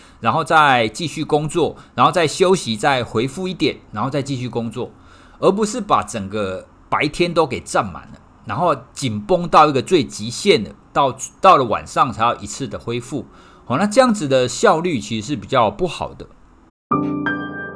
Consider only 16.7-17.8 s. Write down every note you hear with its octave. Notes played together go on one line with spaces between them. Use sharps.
F2 D3 G3 D4 D6
G6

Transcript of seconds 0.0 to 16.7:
然后再继续工作，然后再休息，再恢复一点，然后再继续工作，而不是把整个白天都给占满了，然后紧绷到一个最极限的，到到了晚上才要一次的恢复。哦，那这样子的效率其实是比较不好的，